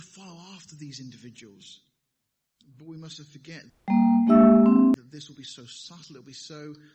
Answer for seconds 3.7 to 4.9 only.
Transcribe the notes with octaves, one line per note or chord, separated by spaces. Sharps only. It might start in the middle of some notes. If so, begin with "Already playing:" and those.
G3 A#3
G#3 A#3 D4 G4 E5 E6
C4